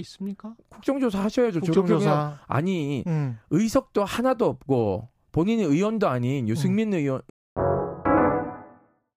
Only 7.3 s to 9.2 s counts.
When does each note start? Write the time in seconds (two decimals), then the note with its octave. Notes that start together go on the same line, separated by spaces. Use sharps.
7.57 F#2 C#3 E3
8.05 G#2 E3 C#4 E4
8.17 B3 D4